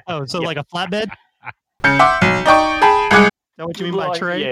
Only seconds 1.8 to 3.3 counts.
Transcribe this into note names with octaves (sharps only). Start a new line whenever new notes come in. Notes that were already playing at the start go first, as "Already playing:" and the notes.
C#3 G6 C#7
E5 F#5 C6 D6
B1
D#4 D5 G5 C#6
G#4 G5 A5 B5
C2 G#3 G#4 D6 F#6 C#7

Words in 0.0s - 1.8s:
Oh, so Yep. like a flatbed? Is